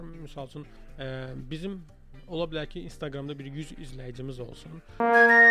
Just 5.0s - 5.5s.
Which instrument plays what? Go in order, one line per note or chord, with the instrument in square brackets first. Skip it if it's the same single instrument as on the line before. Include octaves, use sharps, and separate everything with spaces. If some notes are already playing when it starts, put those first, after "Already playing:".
Already playing: [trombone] A#3
[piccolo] G#6
A#6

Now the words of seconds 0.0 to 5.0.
Məsəl üçün ə, bizim ola bilər ki, Instagramda bir 100 izləyicimiz olsun.